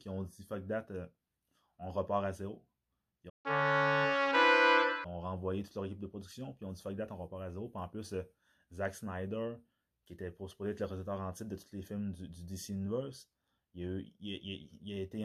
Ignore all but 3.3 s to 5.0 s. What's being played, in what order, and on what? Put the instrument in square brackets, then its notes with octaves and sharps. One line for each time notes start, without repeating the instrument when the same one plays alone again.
[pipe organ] D3 [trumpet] C#4
[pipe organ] D4 E4 C5 [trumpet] B4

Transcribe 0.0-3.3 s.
qu'ils ont dit fuck that, euh, on repart à zéro. Ils